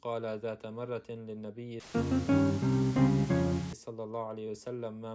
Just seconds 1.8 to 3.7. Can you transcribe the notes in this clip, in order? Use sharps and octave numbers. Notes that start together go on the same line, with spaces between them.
F2 C#3 F3 A#3
C4
G2 D#3 G3 C#4
C2 C3 G3
C#2 C#3 G3 C4
F2 C#3 F3 C#4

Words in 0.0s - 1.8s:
قال ذات مرة للنبي